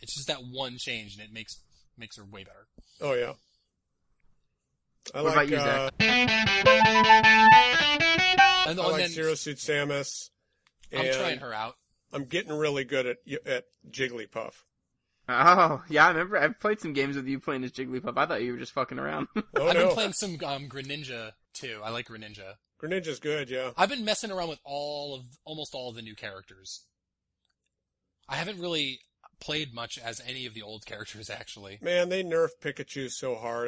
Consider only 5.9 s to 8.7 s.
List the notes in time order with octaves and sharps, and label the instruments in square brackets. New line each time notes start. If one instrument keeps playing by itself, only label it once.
[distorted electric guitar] A3
B3
A3
G3
[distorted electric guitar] A3 [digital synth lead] C5
[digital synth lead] A5
[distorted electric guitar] A3
[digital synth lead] B5
[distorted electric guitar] A3
[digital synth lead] A5
[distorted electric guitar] A3 [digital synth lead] A5
[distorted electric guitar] B3
E4
D4
E4
F#4
[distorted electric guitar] F#4 [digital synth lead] G5